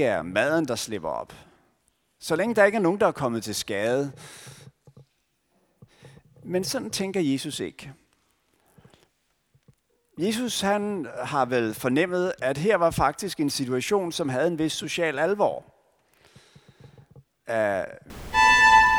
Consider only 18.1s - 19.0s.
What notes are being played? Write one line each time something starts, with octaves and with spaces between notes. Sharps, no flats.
A5 B5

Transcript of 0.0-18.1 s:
er maden, der slipper op. Så længe der ikke er nogen, der er kommet til skade. Men sådan tænker Jesus ikke. Jesus han har vel fornemmet, at her var faktisk en situation, som havde en vis social alvor. Uh,